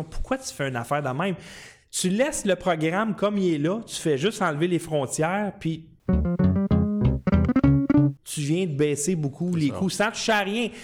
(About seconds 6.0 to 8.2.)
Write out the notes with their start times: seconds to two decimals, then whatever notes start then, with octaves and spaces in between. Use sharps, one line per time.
6.08 D2 C3 F#3
6.25 F3
6.39 F#2 D3 F#3
6.56 G3
6.71 F2 C#3 G#3
7.01 C2 B2
7.27 F#3
7.32 E2 C3 G3
7.49 B3
7.56 C4
7.63 C#2 C#3 C#4
7.90 C#4
7.94 C#3 D4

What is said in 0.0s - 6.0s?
Pourquoi tu fais une affaire de même? Tu laisses le programme comme il est là, tu fais juste enlever les frontières, puis